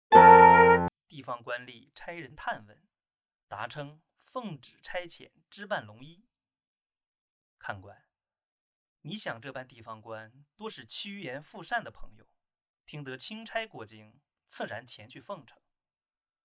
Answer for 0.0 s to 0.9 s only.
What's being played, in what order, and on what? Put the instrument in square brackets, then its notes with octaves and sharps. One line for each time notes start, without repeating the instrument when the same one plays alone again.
[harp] F2 A5 [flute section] A#4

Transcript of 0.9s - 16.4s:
地方官吏差人探问，答称奉旨差遣支办龙衣。看官。你想，这般地方官多是趋炎附善的朋友，听得钦差过京，自然前去奉承。